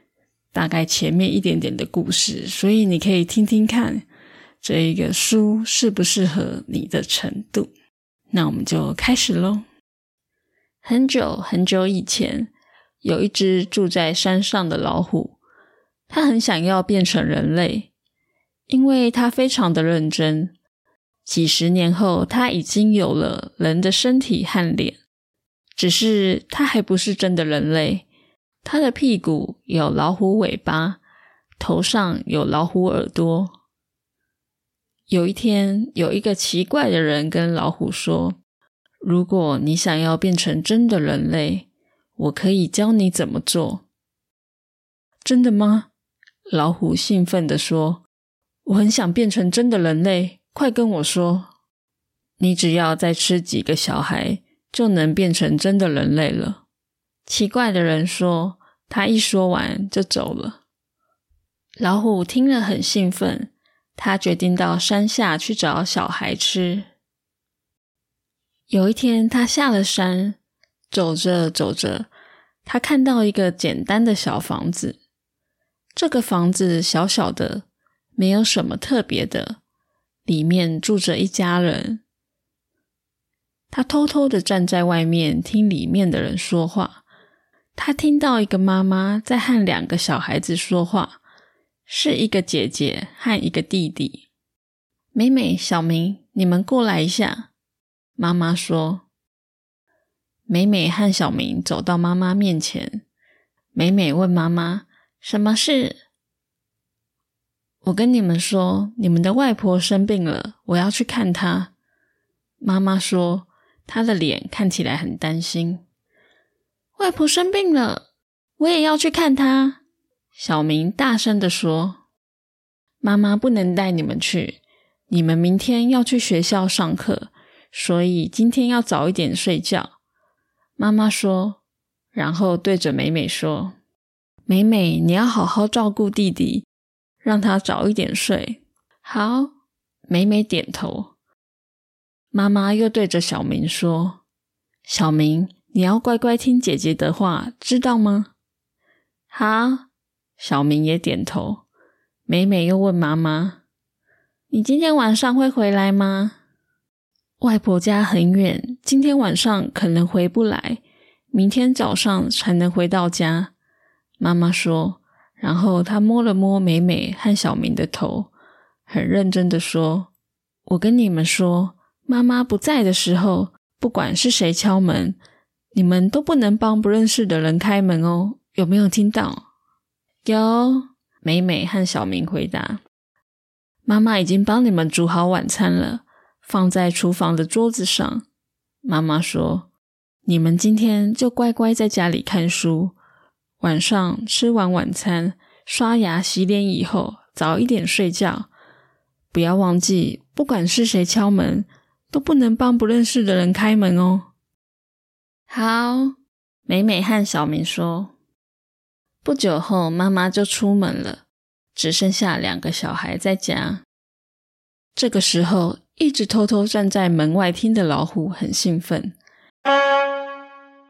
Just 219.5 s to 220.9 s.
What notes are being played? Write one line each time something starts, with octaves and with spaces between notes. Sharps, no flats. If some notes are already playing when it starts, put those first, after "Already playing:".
C#4